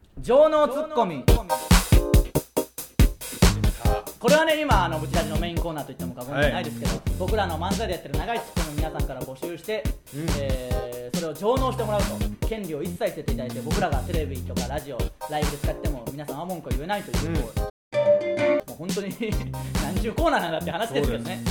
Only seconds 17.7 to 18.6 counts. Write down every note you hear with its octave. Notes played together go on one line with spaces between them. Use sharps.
C3 D5
G2
F4
C#4 D4 F4